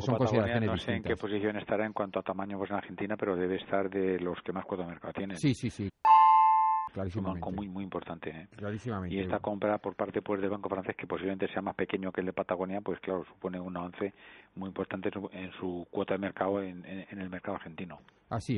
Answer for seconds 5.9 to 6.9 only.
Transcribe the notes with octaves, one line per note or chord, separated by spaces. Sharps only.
A5 C6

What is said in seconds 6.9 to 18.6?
clarísimamente. un banco muy, muy importante. ¿eh? Clarísimamente. Y esta compra por parte pues del Banco francés, que posiblemente sea más pequeño que el de Patagonia, pues claro, supone un avance muy importante en su cuota de mercado en, el mercado argentino. Así